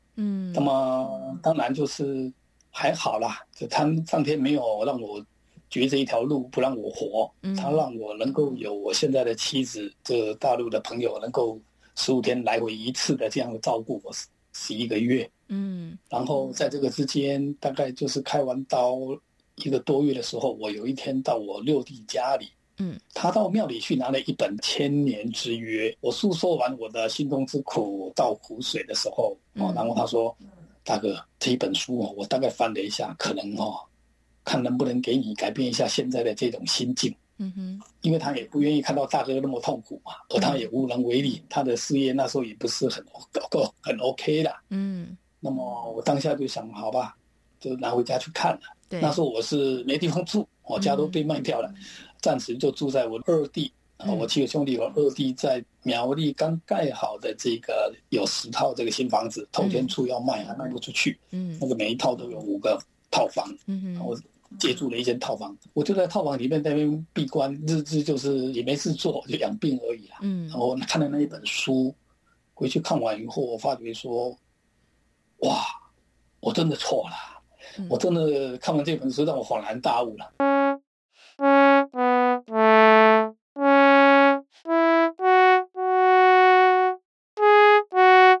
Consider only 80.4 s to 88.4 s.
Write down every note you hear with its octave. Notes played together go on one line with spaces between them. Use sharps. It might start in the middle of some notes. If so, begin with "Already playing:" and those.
Already playing: C#4
C#4
B3
A3
C#4
E4
F#4
F#4
G#4
F#4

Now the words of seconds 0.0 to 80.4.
嗯，那么当然就是还好啦，就他上天没有让我绝这一条路，不让我活，他让我能够有我现在的妻子，这大陆的朋友能够。十五天来回一次的这样的照顾我十十一个月，嗯，然后在这个之间，大概就是开完刀一个多月的时候，我有一天到我六弟家里，嗯，他到庙里去拿了一本千年之约，我诉说完我的心中之苦、倒苦水的时候，哦，然后他说：“大哥，这一本书哦，我大概翻了一下，可能哦，看能不能给你改变一下现在的这种心境。”嗯哼，因为他也不愿意看到大哥那么痛苦嘛，而他也无能为力，他的事业那时候也不是很 够很 OK 的。嗯，那么我当下就想，好吧，就拿回家去看了。对，那时候我是没地方住，我家都被卖掉了，暂时就住在我二弟啊，我七个兄弟我二弟在苗栗刚盖好的这个有十套这个新房子，头天出要卖还卖不出去。嗯，那个每一套都有五个套房。嗯哼，我。借住了一间套房，我就在套房里面在那边闭关，日志就是也没事做，就养病而已啦。嗯，然后看了那一本书，回去看完以后，我发觉说，哇，我真的错了，嗯、我真的看完这本书让我恍然大悟了。